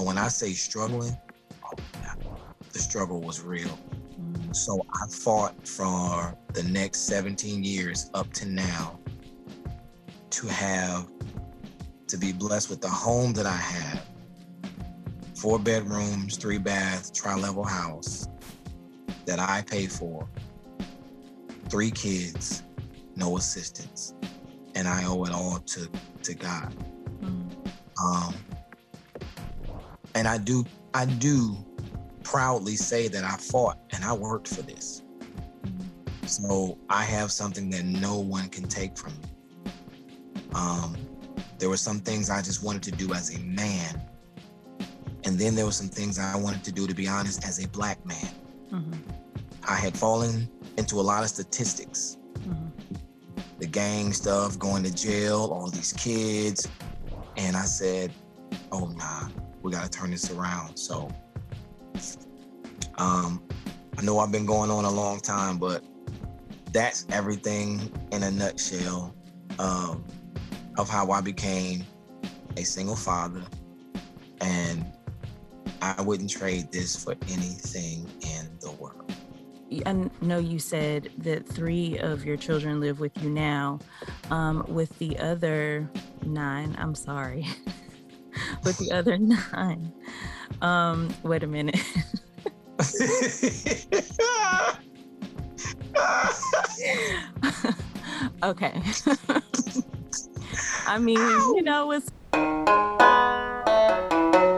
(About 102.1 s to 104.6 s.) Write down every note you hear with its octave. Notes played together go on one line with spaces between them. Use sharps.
D#3
G#3
G#3 B3
A3
F#3
E3
F#3